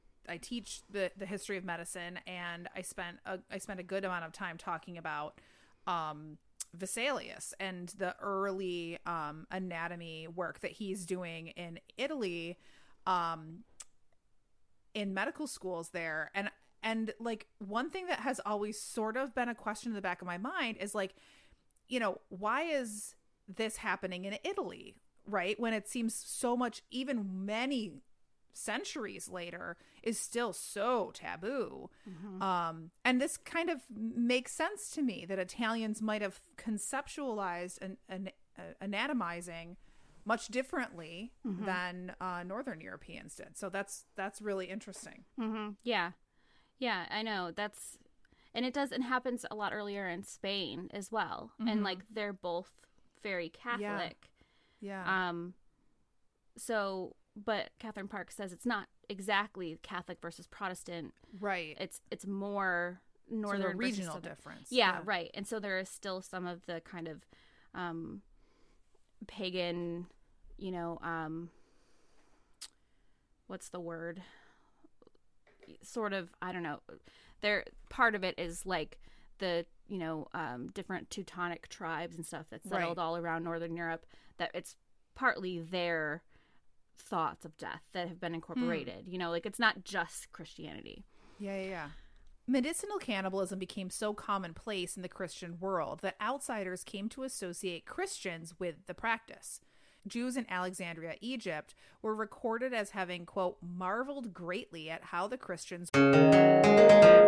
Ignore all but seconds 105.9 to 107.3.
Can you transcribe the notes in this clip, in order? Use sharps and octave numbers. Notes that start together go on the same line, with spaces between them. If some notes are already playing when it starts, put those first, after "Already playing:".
C#3
D#3
F#3
G#3
A#3
G#3
F3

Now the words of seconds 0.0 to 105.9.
I teach the the history of medicine and I spent a I spent a good amount of time talking about um Vesalius and the early um anatomy work that he's doing in Italy um in medical schools there. And and like one thing that has always sort of been a question in the back of my mind is like you know why is this happening in Italy right? When it seems so much even many centuries later is still so taboo. Um and this kind of makes sense to me that Italians might have conceptualized an, an uh, anatomizing much differently than uh, northern Europeans did. So that's that's really interesting. Yeah. Yeah i know. That's and it does it happens a lot earlier in spain as well. And like they're both very catholic. Yeah. Um, so, but Katharine Park says it's not exactly Catholic versus Protestant. right. It's it's more northern so regional difference. Yeah, right. And so there is still some of the kind of um, pagan, you know, um, what's the word? Sort of, I don't know. There, part of it is like the you know um, different Teutonic tribes and stuff that settled Right. all around Northern Europe. That it's partly their thoughts of death that have been incorporated. You know, like it's not just Christianity. Yeah, yeah, yeah. Medicinal cannibalism became so commonplace in the Christian world that outsiders came to associate Christians with the practice. Jews in Alexandria, Egypt, were recorded as having, quote, marveled greatly at how the Christians